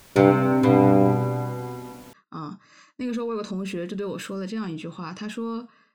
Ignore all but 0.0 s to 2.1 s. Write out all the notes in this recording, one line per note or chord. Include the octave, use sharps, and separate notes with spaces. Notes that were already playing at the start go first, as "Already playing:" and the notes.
G2 C3
G2 B2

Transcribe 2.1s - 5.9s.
啊。那个时候我有个同学就对我说了这样一句话，他说